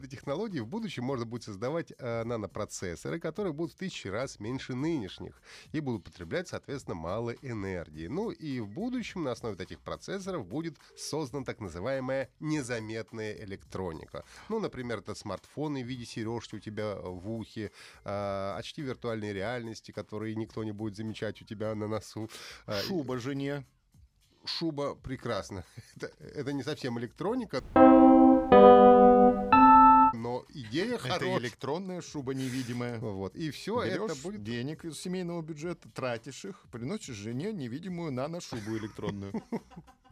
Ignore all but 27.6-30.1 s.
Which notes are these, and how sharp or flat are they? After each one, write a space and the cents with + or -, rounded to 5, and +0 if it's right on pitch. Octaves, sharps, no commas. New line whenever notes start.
C4 -5 E4 -30 C5 +30
G3 +35 B3 +0
C4 +0 A5 +0 E6 +0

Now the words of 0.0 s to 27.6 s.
этой технологии в будущем можно будет создавать э, нанопроцессоры, которые будут в тысячи раз меньше нынешних и будут потреблять, соответственно, мало энергии. Ну и в будущем на основе таких процессоров будет создана так называемая незаметная электроника. Ну, например, это смартфоны в виде сережки у тебя в ухе, э, очки виртуальной реальности, которые никто не будет замечать у тебя на носу. Э, Шуба жене. шуба прекрасна. Это, это не совсем электроника,